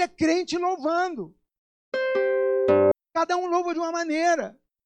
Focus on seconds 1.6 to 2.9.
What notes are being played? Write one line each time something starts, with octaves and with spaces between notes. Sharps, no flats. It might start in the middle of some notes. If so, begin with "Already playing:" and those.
C5
G4
G2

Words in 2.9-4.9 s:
Cada um louva de uma maneira.